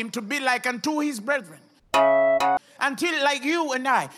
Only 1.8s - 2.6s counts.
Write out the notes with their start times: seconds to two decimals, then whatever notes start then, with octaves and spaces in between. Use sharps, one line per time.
1.94 C#3 E5
2.40 C#3 F#5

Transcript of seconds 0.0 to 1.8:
him to be like unto his brethren.